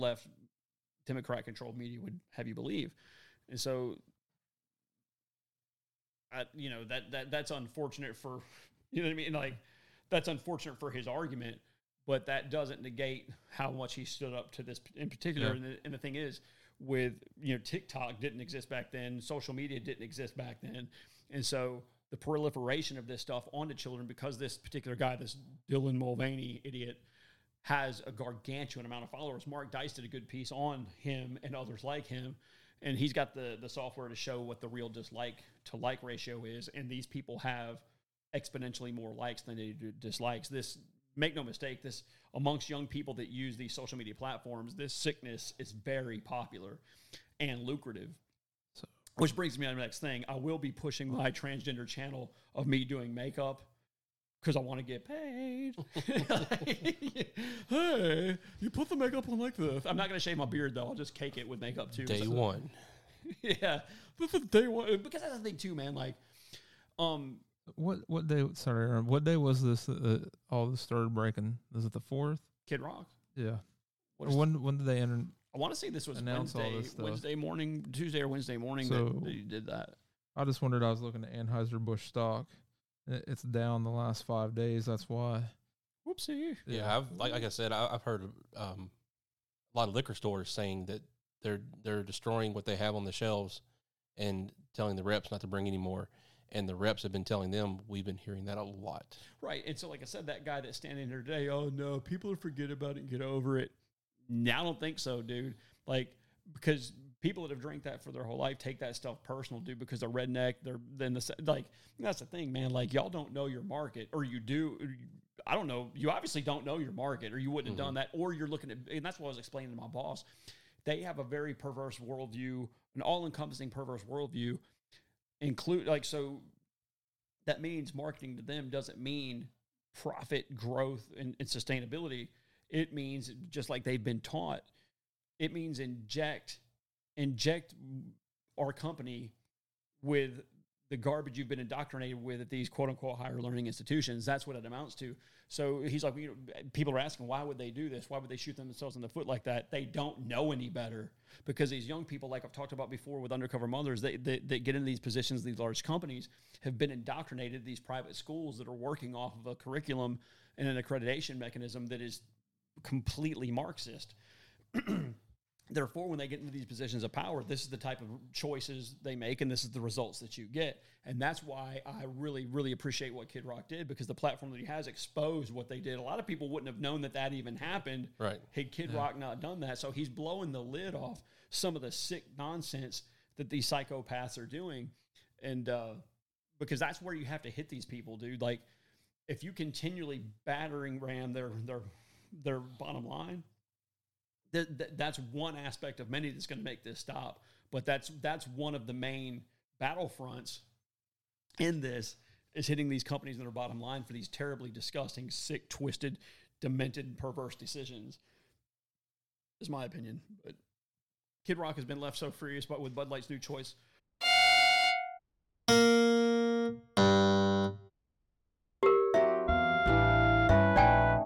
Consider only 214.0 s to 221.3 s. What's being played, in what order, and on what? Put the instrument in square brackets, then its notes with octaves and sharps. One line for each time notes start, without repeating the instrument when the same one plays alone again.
[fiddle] F5 F#5
[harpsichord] A#3
G2
[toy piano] G4 A#4 [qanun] C#5
[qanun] F#3 C4 G4 [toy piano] E5
[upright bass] E2 [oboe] F5
[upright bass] A1 [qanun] E3 G3 D4
[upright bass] G2 [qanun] C#4 A4 [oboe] B4 [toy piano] E5
[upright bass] A#1 [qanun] A3 D#4 [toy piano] D5 G5 G#5